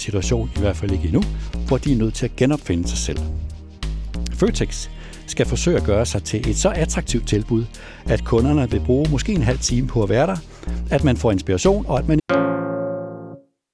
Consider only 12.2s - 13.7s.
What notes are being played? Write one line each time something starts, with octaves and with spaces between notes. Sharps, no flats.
A1 F3 C#4 C#5